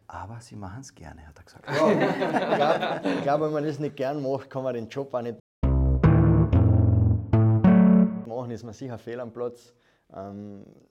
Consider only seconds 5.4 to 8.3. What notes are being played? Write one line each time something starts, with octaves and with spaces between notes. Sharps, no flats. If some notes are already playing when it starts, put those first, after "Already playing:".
C2
D2 A2 D#3 E3
F2 A2
A2
F#3 A3